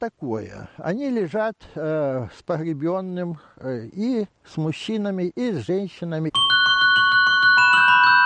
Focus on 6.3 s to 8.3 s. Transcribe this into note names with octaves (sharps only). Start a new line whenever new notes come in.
C#6 G7
F#6
C#6
F#6
C#6 F#7
F#6
C#6
F#6
B5 E7
E6 G6 F#7
B5
E6 G6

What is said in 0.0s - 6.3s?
такое? Они лежат э, с погребенным э, и с мужчинами, и с женщинами,